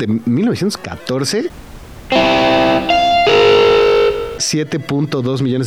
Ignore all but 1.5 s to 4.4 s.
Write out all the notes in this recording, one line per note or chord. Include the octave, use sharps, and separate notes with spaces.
C4 E4
F5
G#4 A#4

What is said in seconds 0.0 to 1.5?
de 1914,